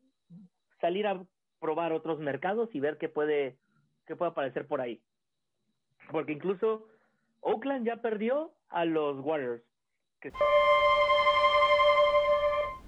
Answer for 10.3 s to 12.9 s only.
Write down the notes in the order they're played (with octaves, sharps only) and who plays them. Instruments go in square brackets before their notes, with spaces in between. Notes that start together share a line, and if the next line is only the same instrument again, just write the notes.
[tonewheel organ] D5 [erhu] C6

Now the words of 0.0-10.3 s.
salir a probar otros mercados y ver qué puede, qué puede aparecer por ahí. Porque incluso Oakland ya perdió a los Warriors, que